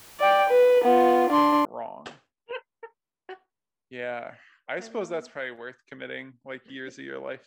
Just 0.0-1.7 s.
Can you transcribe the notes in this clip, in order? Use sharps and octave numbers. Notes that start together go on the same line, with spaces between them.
D5 G5
B4
B3 F4
D4 C6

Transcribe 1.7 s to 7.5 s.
wrong. yeah, I suppose that's probably worth committing like years of your life